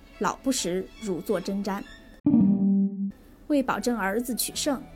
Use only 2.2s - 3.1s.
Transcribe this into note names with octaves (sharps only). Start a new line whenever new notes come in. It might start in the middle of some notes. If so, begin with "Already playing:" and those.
D4
A#3
G3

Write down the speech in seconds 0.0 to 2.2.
老布什如坐针毡。